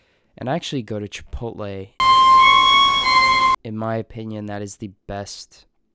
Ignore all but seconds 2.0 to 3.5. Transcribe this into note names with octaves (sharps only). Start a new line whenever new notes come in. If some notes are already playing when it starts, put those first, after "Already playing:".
Already playing: C6
C#6
C6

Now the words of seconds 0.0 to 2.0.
and I actually go to Chipotle.